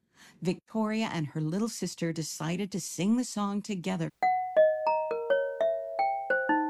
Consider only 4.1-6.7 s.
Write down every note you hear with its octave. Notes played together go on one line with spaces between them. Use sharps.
F#5
D#5
A#5
A#4
C#5
E5
G5
C5
D#4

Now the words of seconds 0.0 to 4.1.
Victoria and her little sister decided to sing the song together